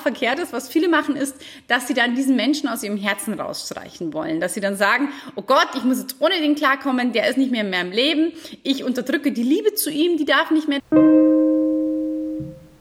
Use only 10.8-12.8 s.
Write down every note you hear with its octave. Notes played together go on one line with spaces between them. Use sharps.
D#4 C5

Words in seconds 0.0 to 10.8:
verkehrt ist, was viele machen, ist, dass sie dann diesen Menschen aus ihrem Herzen rausstreichen wollen. Dass sie dann sagen, oh Gott, ich muss jetzt ohne den klarkommen, der ist nicht mehr in meinem Leben. Ich unterdrücke die Liebe zu ihm, die darf nicht mehr